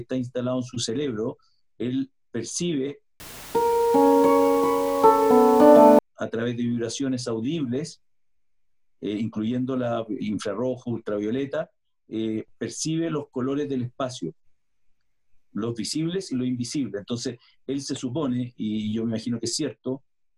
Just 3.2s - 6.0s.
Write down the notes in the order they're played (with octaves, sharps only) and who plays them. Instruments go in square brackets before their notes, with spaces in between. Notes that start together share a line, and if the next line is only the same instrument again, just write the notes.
[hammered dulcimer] A#4
C#4
C#5
B5
A4
B3
D4
A3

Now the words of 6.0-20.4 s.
a través de vibraciones audibles, eh, incluyendo la infrarrojo, ultravioleta, eh, percibe los colores del espacio, los visibles y los invisibles. Entonces, él se supone, y yo me imagino que es cierto,